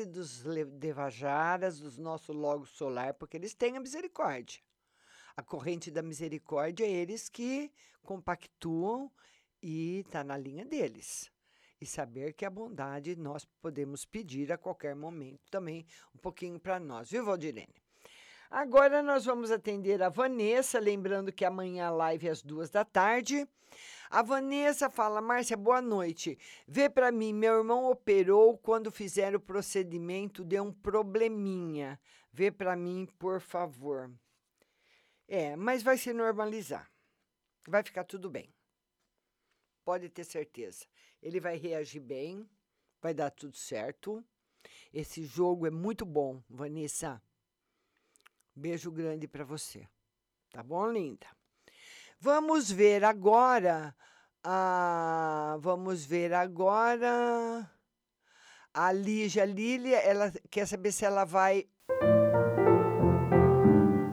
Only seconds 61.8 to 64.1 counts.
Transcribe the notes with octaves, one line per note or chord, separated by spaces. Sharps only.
C5
A2 F3 D5
A#2 F3 A#4
G4
A#2 F3 A4
F2 C3 F3
F2 C3 F3 G4
G2 D#3 G3